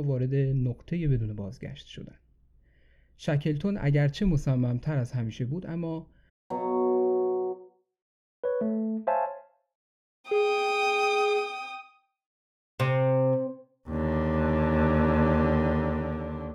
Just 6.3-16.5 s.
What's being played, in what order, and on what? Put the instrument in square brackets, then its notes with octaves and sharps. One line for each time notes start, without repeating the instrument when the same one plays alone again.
[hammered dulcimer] B2 F#3
[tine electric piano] B4 C#5
A3
C5 C#5 E5 F5 G#5 A5
[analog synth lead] G#4 [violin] G5 D#6
[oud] C3
[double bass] D#2 D3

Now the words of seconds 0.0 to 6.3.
وارد نقطه بدون بازگشت شدن. شکلتون اگرچه مصممتر از همیشه بود اما